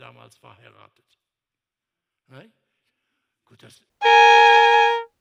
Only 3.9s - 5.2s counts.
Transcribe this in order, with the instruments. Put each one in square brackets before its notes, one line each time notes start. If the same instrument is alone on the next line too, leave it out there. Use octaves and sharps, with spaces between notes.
[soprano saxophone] A#4 [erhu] G#5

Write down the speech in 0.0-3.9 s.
damals verheiratet. Ne? Gut, das